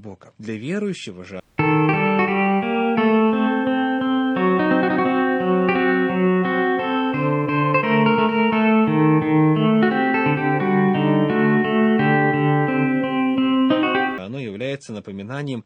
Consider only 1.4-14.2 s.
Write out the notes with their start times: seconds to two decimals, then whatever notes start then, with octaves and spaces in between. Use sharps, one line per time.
1.59 D#3 A4
1.89 G4
1.93 G3 A4
2.19 F#4
2.28 G3 G4
2.62 A#3
2.97 A3 A4
3.33 C4
3.67 C4
4.01 C4
4.36 F#3 F#4
4.59 D#4
4.71 C4
4.83 F#4
4.90 D#4
4.98 F#4
5.05 C4
5.40 F#3
5.69 G4
5.75 C4 F#4
6.10 F#3
6.45 C4 F#4
6.79 C4 A4
7.14 D3 C5
7.48 D3 C5
7.74 C5
7.83 A3 A#4
8.06 A#4
8.18 A3
8.29 A#4
8.52 A3 A4
8.87 D#3
9.22 D#3
9.56 A3
9.83 F#4
9.91 C4 G4
10.14 A4
10.26 D3
10.37 G4
10.60 G3 F#4
10.95 D3 D#4
11.30 A3 F#4
11.64 A3
11.99 D3 G4
12.34 D3
12.68 C4
13.04 C4
13.38 C4
13.70 C4 D#4
13.83 F#4
13.95 G4